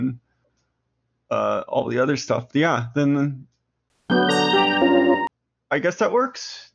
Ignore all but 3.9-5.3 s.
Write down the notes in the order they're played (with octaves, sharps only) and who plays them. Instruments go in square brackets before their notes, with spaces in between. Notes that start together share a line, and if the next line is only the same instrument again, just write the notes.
[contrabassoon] D2 [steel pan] F#3 B3 [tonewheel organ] G6
[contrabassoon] D3 [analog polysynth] A#5
[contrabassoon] G2 [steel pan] G4
[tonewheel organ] C#4 F4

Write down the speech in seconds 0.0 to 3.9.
and uh, all the other stuff. Yeah, then